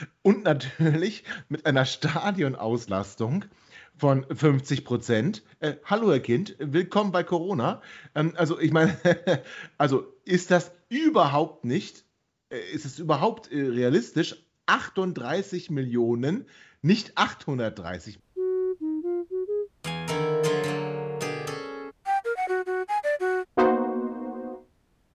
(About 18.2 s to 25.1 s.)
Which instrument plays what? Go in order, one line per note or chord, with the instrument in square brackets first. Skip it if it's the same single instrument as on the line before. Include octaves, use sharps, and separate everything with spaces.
[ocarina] F#4
D#4
F4
F#4
G#4
[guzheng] E2 F5 G#5
D3 D#3 E4 A#4
D3 F3 F#3 F4 G#4 A4
D3 F#3 A#3
B2 D4 G4 G#4
C#4 G#4 A4
[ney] G5
A#4
F#5
F#4
F#4
G#5
D5
F#4
[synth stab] A#3 B3 D#4 F#4 C5